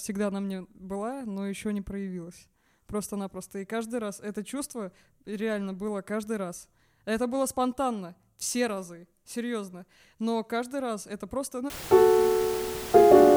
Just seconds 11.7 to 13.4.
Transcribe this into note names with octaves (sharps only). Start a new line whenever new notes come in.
F#4 A4
F4 G#4
D4 F#4